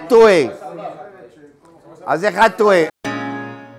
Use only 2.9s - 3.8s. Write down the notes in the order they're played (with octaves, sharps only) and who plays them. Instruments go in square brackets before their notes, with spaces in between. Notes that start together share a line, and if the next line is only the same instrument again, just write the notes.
[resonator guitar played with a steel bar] A#2 G#3 C#4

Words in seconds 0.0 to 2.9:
טועה. אז אחד טועה.